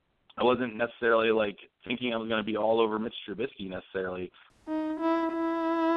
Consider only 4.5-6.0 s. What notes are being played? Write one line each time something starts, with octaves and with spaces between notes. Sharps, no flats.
D#4
E4
E4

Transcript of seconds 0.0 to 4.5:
I wasn't necessarily like thinking I was going to be all over Mitch Trubisky necessarily,